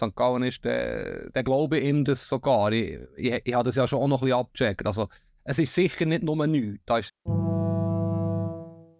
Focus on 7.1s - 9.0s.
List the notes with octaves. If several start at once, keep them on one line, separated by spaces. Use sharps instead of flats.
G#2 D#3 E3 F#3